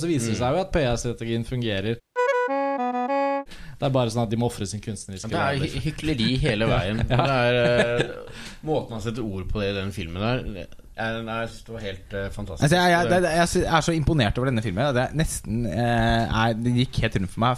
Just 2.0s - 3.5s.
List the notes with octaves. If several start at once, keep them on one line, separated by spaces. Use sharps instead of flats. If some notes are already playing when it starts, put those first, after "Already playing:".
B4
C#5
B4
C#4
B3
B3
C#4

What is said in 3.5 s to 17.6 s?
Det er bare sånn at de må ofre sin kunstneriske Det er hy hykleri hele veien. Det er uh, Måten han setter ord på det i den filmen der, jeg syns det var helt uh, fantastisk. Altså, jeg, jeg, jeg, jeg er så imponert over denne filmen. Det nesten uh, er, Det gikk helt rundt for meg.